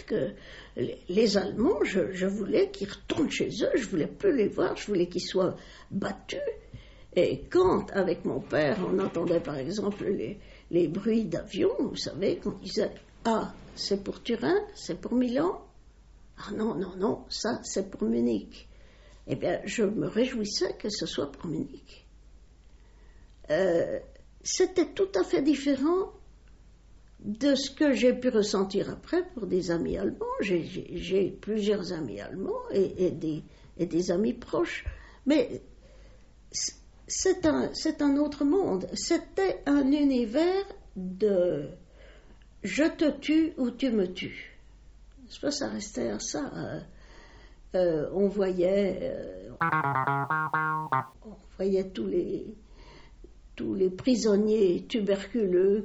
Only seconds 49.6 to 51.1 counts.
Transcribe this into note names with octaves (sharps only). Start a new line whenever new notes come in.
E3
D#3
C#3
C3
C#3
D#3
D#3
C3